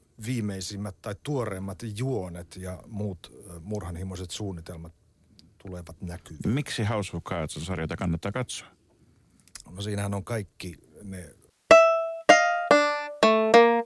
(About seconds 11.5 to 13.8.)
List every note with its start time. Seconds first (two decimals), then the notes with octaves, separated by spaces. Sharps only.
11.71 E5
12.29 D#5 F5
12.71 D4
13.23 A3
13.54 A#3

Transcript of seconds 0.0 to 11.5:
viimeisimmät tai tuoreimmat juonet ja muut murhanhimoiset suunnitelmat tulevat näkyviin. Miksi House of Cards on sarjata kannattaa katsoa? No siinähän on kaikki ne